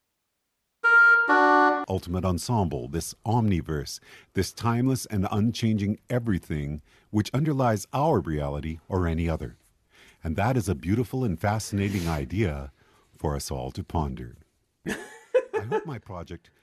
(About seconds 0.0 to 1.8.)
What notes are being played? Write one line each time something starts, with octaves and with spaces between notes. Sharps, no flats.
A#4
D4 F#4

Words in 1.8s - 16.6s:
ultimate ensemble, this omniverse, this timeless and unchanging everything which underlies our reality or any other. And that is a beautiful and fascinating idea for us all to ponder. I hope my project,